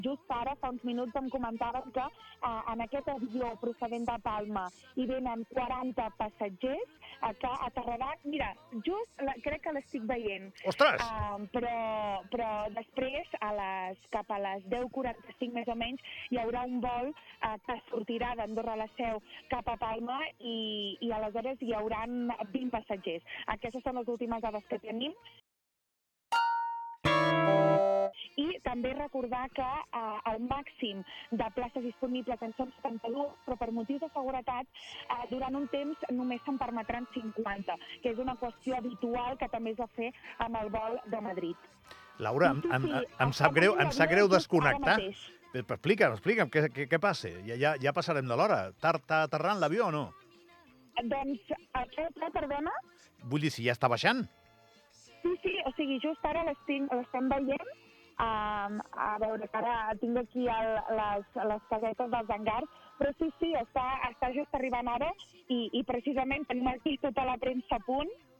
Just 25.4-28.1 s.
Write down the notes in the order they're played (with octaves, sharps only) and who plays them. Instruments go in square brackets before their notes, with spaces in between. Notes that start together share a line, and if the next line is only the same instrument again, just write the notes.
[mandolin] A#5 F6 F#6
[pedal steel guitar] D#3 E4 C#5 [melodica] D5 C#6 [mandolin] E5 F5
[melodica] G3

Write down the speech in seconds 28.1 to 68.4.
i també recordar que eh, el màxim de places disponibles en són 72, però per motius de seguretat eh, durant un temps només se'n permetran 50, que és una qüestió habitual que també es va fer amb el vol de Madrid. Laura, em, em, em, sap greu, em sap greu desconnectar. Explica'm, explica'm, què, què, què passa? Ja, ja, ja passarem de l'hora. Està aterrant l'avió o no? Doncs, això, perdona? Vull dir, si ja està baixant. Sí, sí, o sigui, just ara l'estem veient. Um, a veure, que ara tinc aquí el, les, les casetes dels hangars, però sí, sí, està, està just arribant ara i, i precisament tenim aquí tota la premsa a punt.